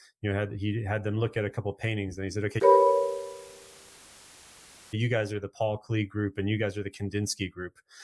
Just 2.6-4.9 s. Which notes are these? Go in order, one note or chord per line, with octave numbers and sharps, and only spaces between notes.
G4 A#4 B4 C#5 B5